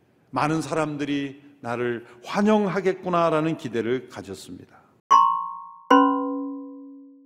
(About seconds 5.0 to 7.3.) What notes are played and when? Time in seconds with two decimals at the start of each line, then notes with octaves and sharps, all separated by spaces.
5.11 A#5 C6 C#6
5.90 C#4 B4 B5 C6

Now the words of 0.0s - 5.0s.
많은 사람들이 나를 환영하겠구나라는 기대를 가졌습니다.